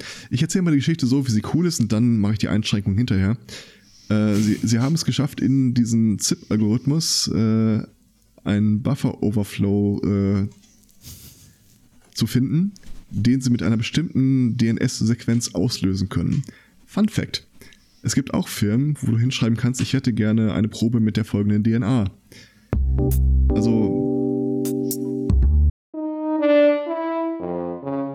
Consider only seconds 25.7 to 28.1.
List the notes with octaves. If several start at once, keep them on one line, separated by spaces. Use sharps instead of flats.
D#4
D4
E4
F2
C#3